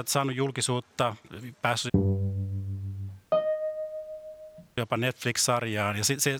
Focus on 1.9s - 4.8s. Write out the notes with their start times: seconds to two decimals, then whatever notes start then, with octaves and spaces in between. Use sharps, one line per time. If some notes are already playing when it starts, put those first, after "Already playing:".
1.94 G2
3.32 D#5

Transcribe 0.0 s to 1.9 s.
että saanut julkisuutta, päässyt